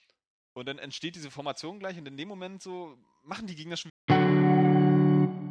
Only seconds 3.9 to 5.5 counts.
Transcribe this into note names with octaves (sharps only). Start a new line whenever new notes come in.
D3 F#3 F#5